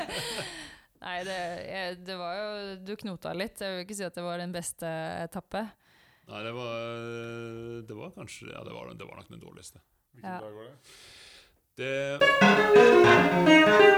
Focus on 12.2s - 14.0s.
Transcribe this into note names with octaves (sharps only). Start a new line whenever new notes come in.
C#5
G3
G#4
A#3
F4
A2
F2
F3
D#4
G#3
G4